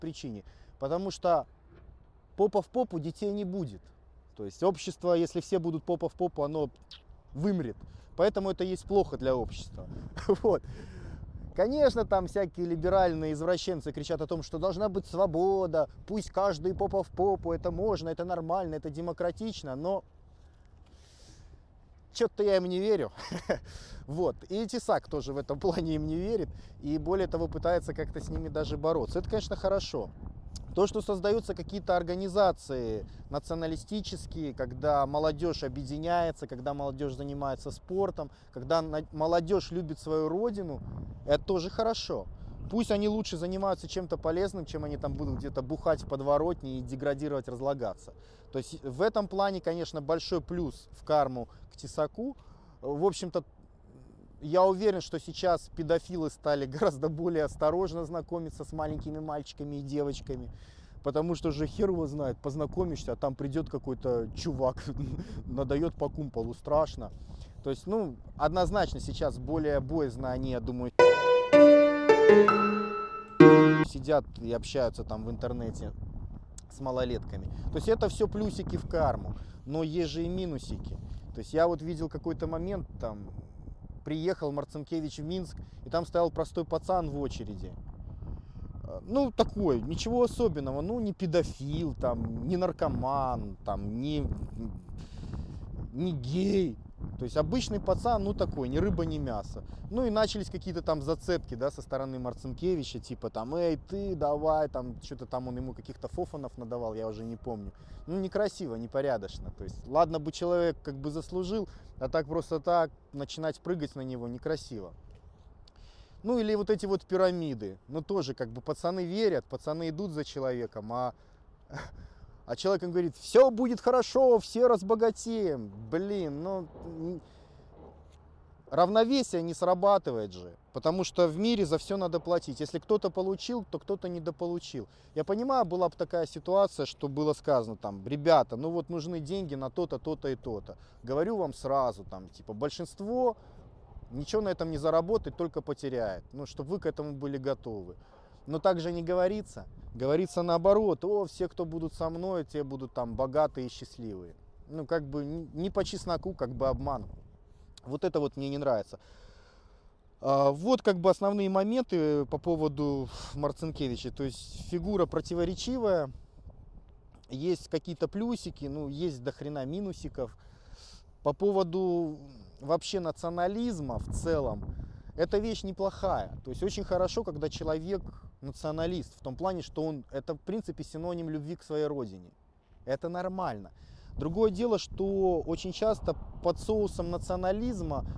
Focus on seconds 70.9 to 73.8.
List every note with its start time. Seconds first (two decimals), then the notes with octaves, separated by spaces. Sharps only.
70.99 B4
71.53 D4
72.09 A4
72.29 G#3
72.48 E6
73.40 D#3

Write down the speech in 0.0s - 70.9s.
причине. Потому что попа в попу детей не будет. То есть общество, если все будут попа в попу, оно вымрет. Поэтому это есть плохо для общества. Вот. Конечно, там всякие либеральные извращенцы кричат о том, что должна быть свобода, пусть каждый попа в попу, это можно, это нормально, это демократично, но что-то я им не верю. вот. И Тесак тоже в этом плане им не верит. И более того, пытается как-то с ними даже бороться. Это, конечно, хорошо. То, что создаются какие-то организации националистические, когда молодежь объединяется, когда молодежь занимается спортом, когда молодежь любит свою родину, это тоже хорошо. Пусть они лучше занимаются чем-то полезным, чем они там будут где-то бухать в подворотне и деградировать, разлагаться. То есть в этом плане, конечно, большой плюс в карму к Тесаку. В общем-то, я уверен, что сейчас педофилы стали гораздо более осторожно знакомиться с маленькими мальчиками и девочками. Потому что же хер его знает, познакомишься, а там придет какой-то чувак, надает по кумполу, страшно. То есть, ну, однозначно сейчас более боязно они, я думаю,